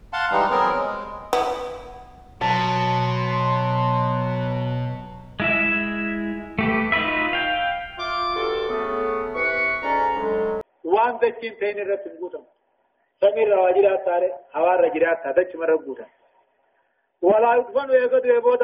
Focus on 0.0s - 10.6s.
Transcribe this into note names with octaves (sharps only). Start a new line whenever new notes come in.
F5 F#5 A5 C6
E3 G3 G#3 D#4
F#3 B3 C4 G#4 A#4
G#3
B3 E4
B2 F#3 A5 C6
G#3 E4 E5
A3 G4 B4
D#4 F4 F#4 B4 E5
F5 G5
F4 E5 C6 D6
G2 F#4 A4
C#3 A3 B3
C3 E3 B4 C#6
D2 G#2 C#4 D5 A#5
A2 D3 F#3 G#3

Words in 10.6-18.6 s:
وان دچين تين رت غوتم سمير رواجرات تاري هوا رجرات تدچ مر غوتم ولا يدفن يغد يبود